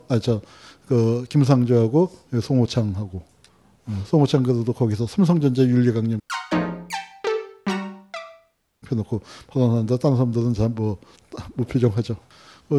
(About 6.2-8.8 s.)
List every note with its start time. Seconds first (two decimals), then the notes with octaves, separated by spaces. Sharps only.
6.30 F#5 A#5 C6 D#6 F6
6.51 A1 E2 F3 D#4 C#5 F#6
6.90 G5 A5 B6 C#7
7.24 G4 A4
7.67 G3 F#4 A#5 E7
8.14 E5 D6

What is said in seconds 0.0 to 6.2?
아, 저, 그, 김상조하고 송호창하고. 어, 송호창 그래도 거기서 삼성전자 윤리강령